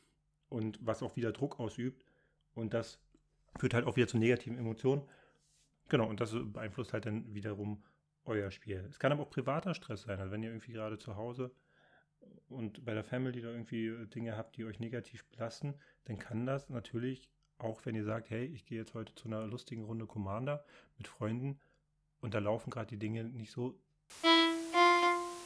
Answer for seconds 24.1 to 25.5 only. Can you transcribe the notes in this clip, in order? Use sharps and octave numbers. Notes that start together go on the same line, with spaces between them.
E4
F4